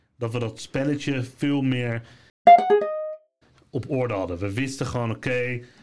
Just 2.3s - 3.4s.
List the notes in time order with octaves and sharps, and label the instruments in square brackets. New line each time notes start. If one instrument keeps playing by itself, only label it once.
[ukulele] F5
F#5
G#4
D#5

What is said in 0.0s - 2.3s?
dat we dat spelletje veel meer